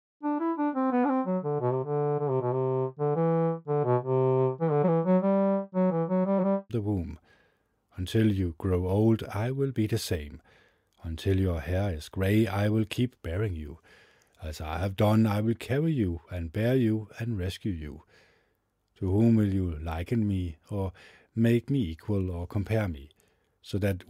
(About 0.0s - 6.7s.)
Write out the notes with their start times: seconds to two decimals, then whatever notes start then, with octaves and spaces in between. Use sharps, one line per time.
0.23 D4
0.40 E4
0.57 D4
0.75 C4
0.92 B3
1.05 D4
1.09 C4
1.26 F#3
1.44 D3
1.61 B2
1.72 C3
1.84 D3
2.19 D3
2.30 C3
2.41 B2
2.53 C3
2.99 D3
3.16 E3
3.68 D3
3.84 B2
4.02 C3
4.61 E3
4.71 D3
4.83 F#3
4.88 E3
5.05 F#3
5.22 G3
5.75 F#3
5.91 E3
6.09 F#3
6.26 G3
6.39 F#3
6.43 G3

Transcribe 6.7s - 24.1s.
the womb. Until you grow old, I will be the same. Until your hair is grey, I will keep bearing you. As I have done, I will carry you and bear you and rescue you. To whom will you liken me, or make me equal, or compare me, so that